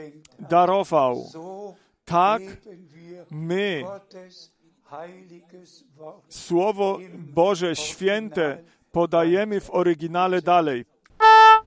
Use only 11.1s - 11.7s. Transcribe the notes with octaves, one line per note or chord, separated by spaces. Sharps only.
A4